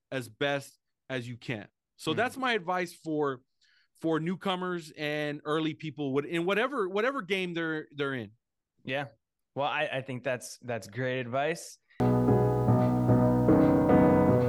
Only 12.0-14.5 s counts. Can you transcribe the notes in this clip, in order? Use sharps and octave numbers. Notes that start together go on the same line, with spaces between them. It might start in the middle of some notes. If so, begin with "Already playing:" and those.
Already playing: B1 B2 B3 G#4
B1 B2 B3 G#4
B1 B2 B3 D#4
B1 B2 B3 D#4
F#1 F#2 D#3 B3 D#4
F#1 F#2 D#3 B3 D#4
B2 B3 F#4